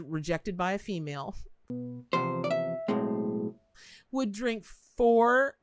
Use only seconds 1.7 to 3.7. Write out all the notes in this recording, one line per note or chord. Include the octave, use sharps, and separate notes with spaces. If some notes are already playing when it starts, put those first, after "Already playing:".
Already playing: B2 B3
E2 C3 F3 C5
D5
E5
B1 A2 G#3 C4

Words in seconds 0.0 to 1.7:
rejected by a female